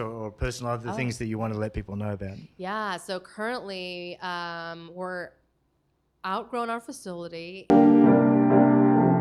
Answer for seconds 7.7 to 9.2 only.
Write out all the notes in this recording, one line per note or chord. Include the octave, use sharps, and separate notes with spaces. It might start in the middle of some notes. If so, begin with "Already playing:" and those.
Already playing: D3 G3 A#3 D4 G4
C3 G3 A#3 D4
C3 G3 A#3 D4
C3 F3 A3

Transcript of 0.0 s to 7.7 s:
or, or personal other oh. things that you want to let people know about. Yeah, so currently um, we're outgrown our facility